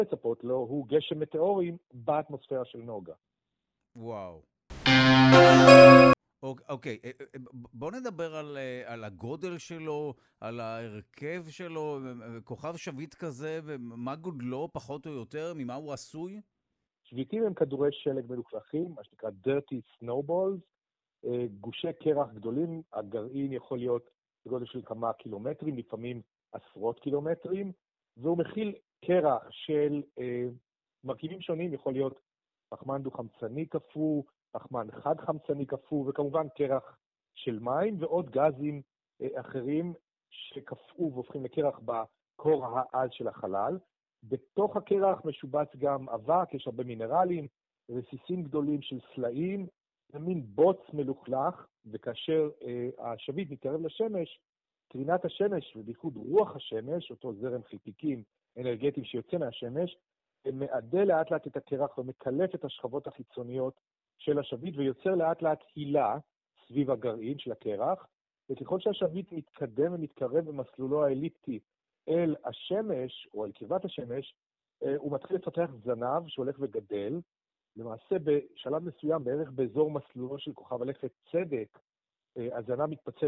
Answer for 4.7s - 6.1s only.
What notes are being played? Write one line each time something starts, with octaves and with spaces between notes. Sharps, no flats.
C3
C4 F4
C#5 D#7